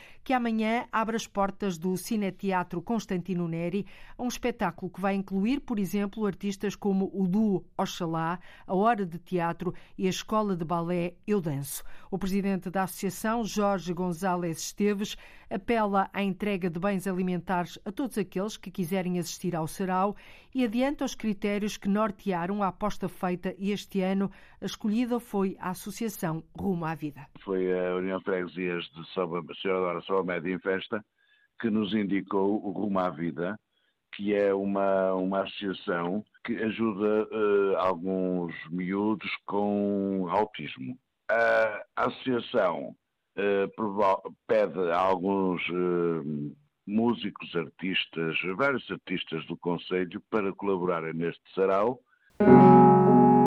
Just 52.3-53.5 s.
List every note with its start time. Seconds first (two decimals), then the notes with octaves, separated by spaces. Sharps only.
52.40 G#3
52.47 C#3 F#3 B3 G#4 D#5 G#5
53.06 B3 G#4 D#5 G#5